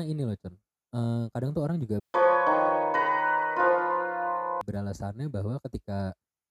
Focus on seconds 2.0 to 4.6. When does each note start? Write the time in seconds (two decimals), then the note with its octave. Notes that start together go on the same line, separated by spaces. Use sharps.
2.14 F3 B4 C#5
2.47 D#3
2.94 B4 A#5
3.56 F3 F4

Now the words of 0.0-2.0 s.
ini loh, Con. Eee, kadang tuh orang juga